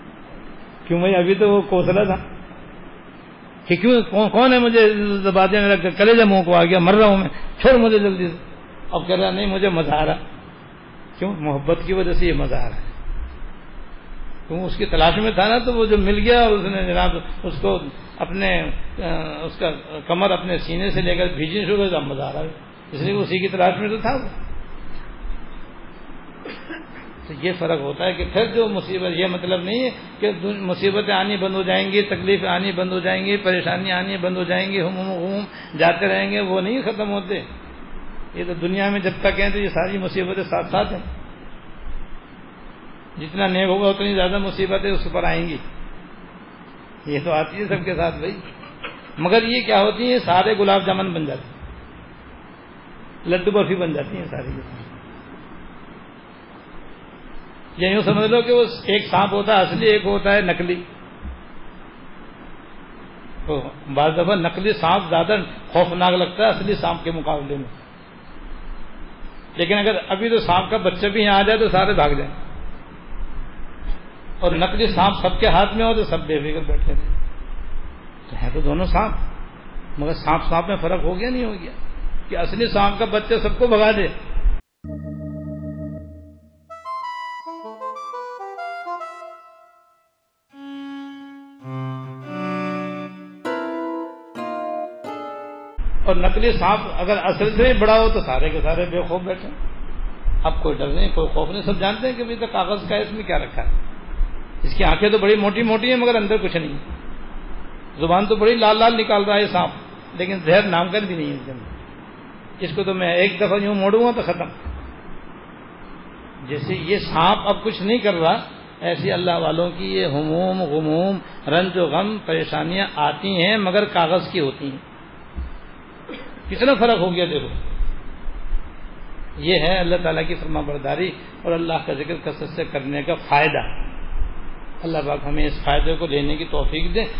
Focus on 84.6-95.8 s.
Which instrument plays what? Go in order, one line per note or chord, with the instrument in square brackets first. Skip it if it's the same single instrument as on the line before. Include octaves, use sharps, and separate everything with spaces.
[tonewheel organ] E2 D#3 A3 D4 D#5
[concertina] E5
C6
B5
E4
A3
C5
D6
B4
G4
F5
F4
E5
[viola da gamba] C#4
C3
F#3 D4
[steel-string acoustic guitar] C4 E4 A#4 B4 A5
A#3 D#4 F4
D4 G#4 A4